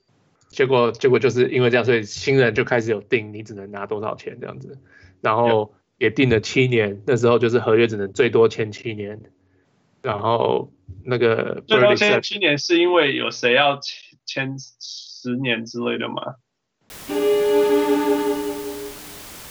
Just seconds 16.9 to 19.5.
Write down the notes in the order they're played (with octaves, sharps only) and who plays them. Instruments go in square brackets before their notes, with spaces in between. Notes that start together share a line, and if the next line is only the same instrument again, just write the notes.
[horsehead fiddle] D4 G#4